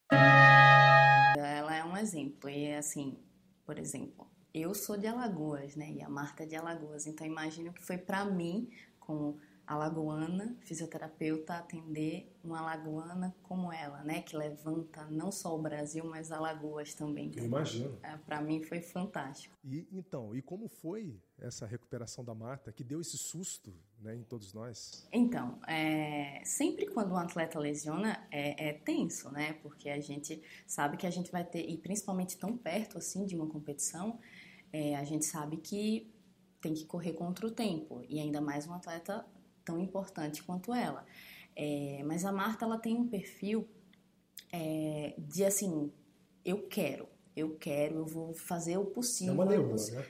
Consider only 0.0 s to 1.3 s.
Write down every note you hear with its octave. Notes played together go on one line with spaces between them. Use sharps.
C#3 C#4 D#5 E5 G#5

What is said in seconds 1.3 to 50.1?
Ela é um exemplo. E, assim, por exemplo. eu sou de Alagoas, né? E a Marta é de Alagoas. Então imagino que foi para mim, como alagoana, fisioterapeuta, atender uma alagoana como ela, né? Que levanta não só o Brasil, mas Alagoas também. Eu imagino. É, para mim foi fantástico. E então, e como foi essa recuperação da Marta que deu esse susto, né, em todos nós? Então, é, sempre quando um atleta lesiona é, é tenso, né? Porque a gente sabe que a gente vai ter e principalmente tão perto assim de uma competição, é, a gente sabe que tem que correr contra o tempo e ainda mais um atleta tão importante quanto ela. É, mas a Marta ela tem um perfil é, de assim, eu quero, eu quero, eu vou fazer o possível. É uma leoa, né?